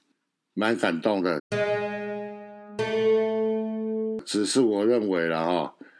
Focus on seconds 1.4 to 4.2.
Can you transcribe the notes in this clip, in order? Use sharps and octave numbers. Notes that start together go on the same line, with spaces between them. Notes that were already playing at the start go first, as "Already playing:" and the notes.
G#3
A3